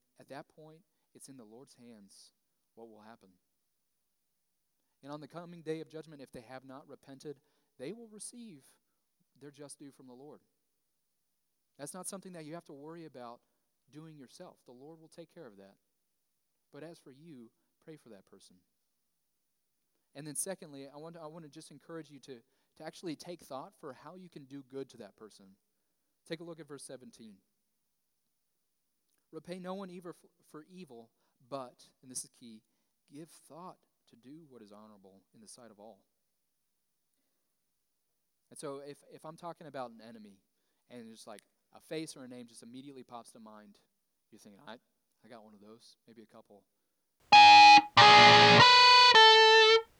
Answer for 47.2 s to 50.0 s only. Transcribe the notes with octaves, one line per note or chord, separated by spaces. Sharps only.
D#4 G#5
A#2 G#4
A#4 B4
A4